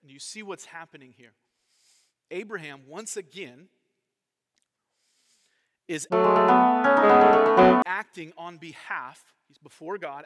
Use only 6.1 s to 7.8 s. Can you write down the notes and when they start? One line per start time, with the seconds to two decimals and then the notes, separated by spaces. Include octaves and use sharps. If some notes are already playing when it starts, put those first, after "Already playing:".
6.12 F#3 A3
6.24 G#3
6.36 A3
6.48 B3
6.84 C#4
6.97 D#4
7.03 G#3
7.09 B3
7.21 A3
7.33 A3
7.46 A3
7.57 F#3 B3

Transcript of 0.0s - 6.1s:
And you see what's happening here. Abraham, once again, is